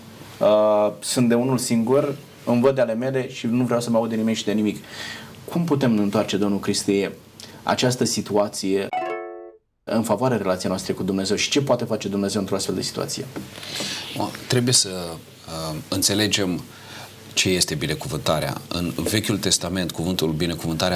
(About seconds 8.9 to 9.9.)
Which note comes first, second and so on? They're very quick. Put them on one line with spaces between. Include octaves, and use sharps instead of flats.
F#5 E5 F4 C#5 A4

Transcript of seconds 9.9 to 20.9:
în favoarea relației noastre cu Dumnezeu și ce poate face Dumnezeu într-o astfel de situație? Trebuie să uh, înțelegem ce este binecuvântarea. În Vechiul Testament, cuvântul binecuvântare